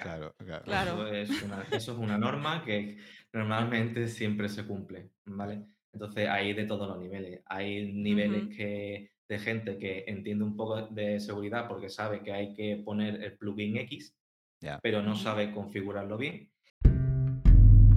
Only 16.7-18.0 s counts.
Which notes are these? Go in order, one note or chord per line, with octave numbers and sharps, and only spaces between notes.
C3
F1 G#2